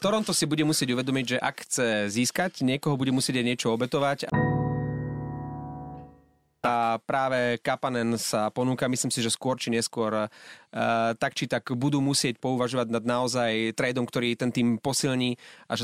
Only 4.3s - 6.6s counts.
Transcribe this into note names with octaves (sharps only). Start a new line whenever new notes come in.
A1 D2 B3 B5 A#6